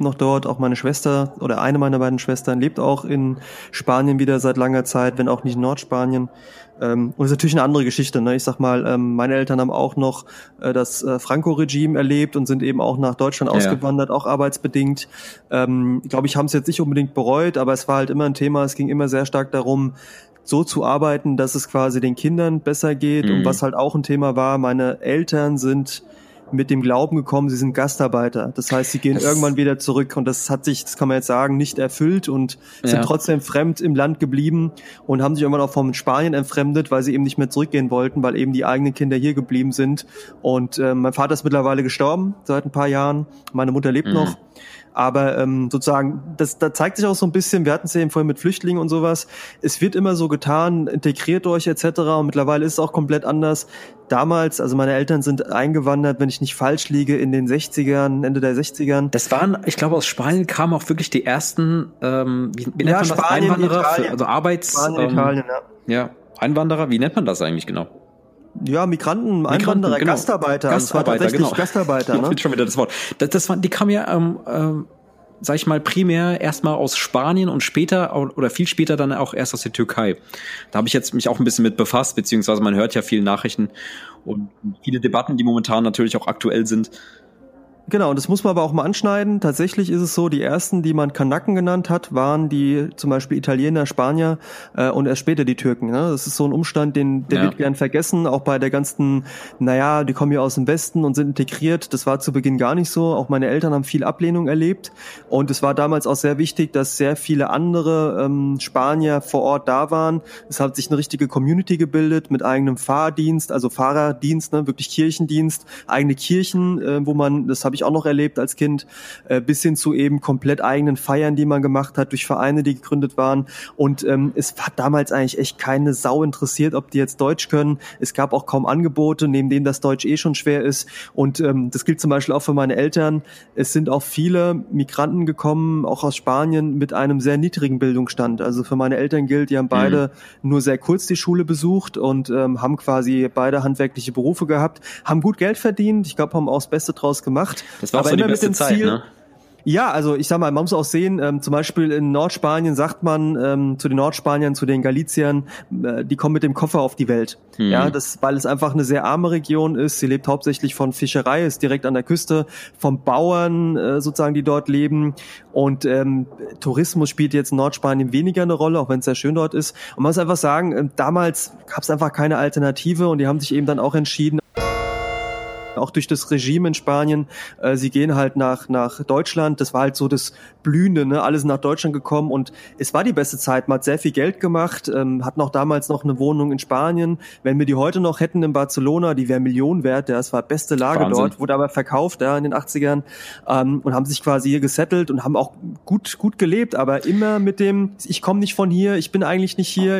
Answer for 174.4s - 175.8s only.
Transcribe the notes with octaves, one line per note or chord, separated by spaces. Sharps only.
F1 A#1 A2 A#4 C#5 F5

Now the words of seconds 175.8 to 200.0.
auch durch das Regime in Spanien, äh, sie gehen halt nach, nach Deutschland. Das war halt so das Blühende, ne? Alle sind nach Deutschland gekommen und es war die beste Zeit. Man hat sehr viel Geld gemacht, ähm, hat noch damals noch eine Wohnung in Spanien. Wenn wir die heute noch hätten in Barcelona, die wäre Millionen wert. Ja, es war beste Lage Wahnsinn. dort, wurde aber verkauft ja, in den 80ern ähm, und haben sich quasi hier gesettelt und haben auch gut, gut gelebt, aber immer mit dem, ich komme nicht von hier, ich bin eigentlich nicht hier,